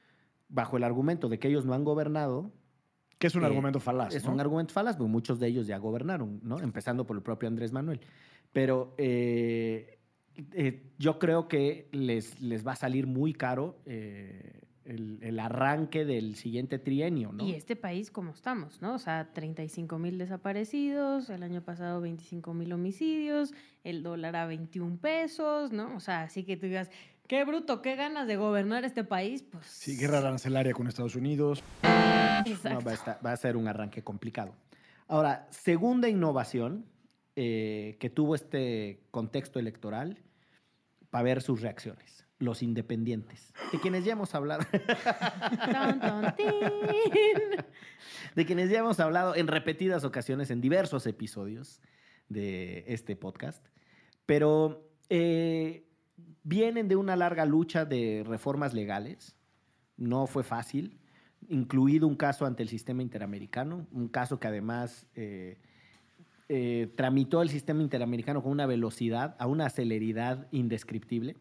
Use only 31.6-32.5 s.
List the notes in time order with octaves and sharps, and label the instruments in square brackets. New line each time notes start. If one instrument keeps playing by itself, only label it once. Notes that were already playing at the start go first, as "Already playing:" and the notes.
[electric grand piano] E3 F3 A3 [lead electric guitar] G#3 F5 [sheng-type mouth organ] G5